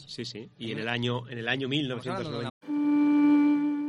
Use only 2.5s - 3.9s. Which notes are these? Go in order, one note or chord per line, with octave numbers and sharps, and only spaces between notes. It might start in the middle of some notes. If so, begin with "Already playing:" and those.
D4